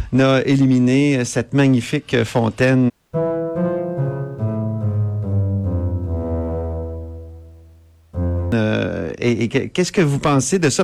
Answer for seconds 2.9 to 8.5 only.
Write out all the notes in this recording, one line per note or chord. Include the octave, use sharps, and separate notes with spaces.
E3
F3
C#3
A2
G#2
G2
F2
E2
F2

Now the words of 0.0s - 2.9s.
a éliminé cette magnifique fontaine.